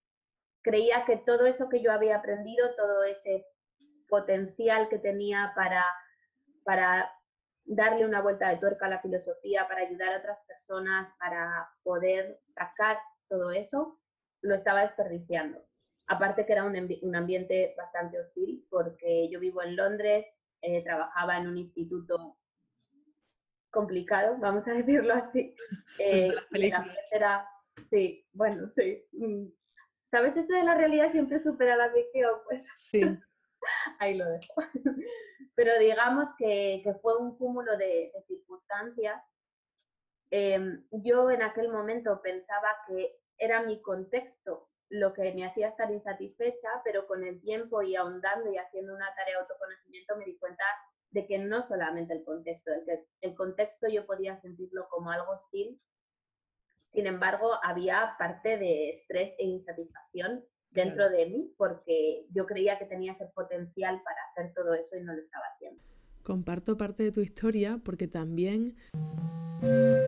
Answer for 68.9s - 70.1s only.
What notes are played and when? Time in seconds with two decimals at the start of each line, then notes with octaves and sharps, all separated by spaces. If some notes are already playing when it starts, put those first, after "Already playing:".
68.94 D#3
69.18 E3
69.62 C#3 A#3 C5